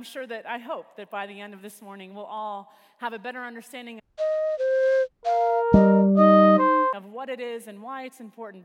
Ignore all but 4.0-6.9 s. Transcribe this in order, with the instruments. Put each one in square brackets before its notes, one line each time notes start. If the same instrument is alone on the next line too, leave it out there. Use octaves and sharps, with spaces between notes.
[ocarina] D#5
C5
[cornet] A#4 [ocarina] F5
[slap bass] G3 [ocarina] D#5
[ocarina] D#4 [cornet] D#5
[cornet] C5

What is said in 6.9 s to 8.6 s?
of what it is and why it's important.